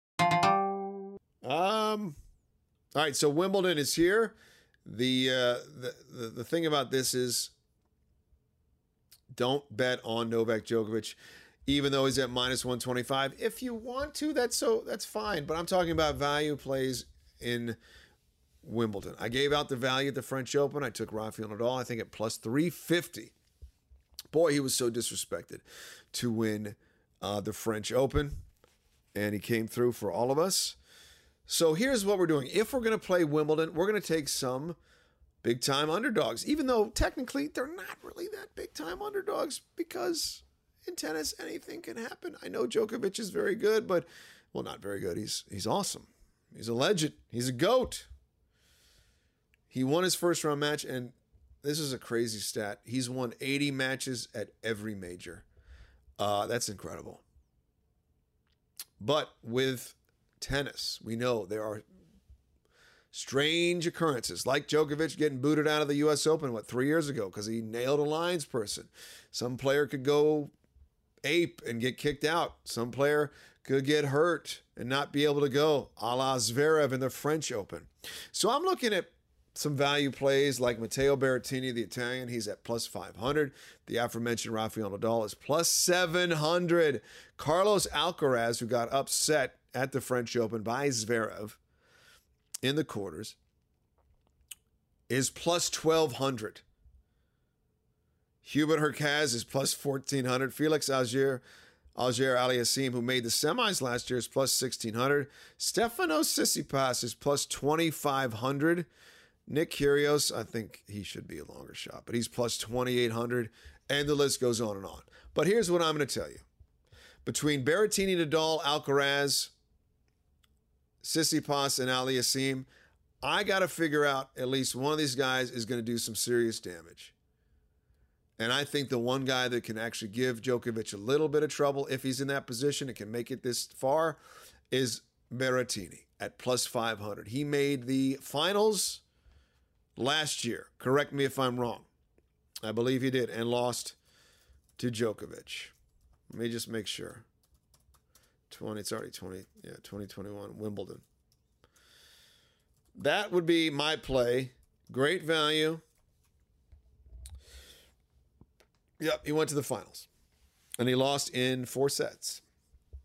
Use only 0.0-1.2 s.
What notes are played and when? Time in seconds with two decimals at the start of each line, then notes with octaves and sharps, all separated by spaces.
0.19 F3
0.31 F3
0.43 G3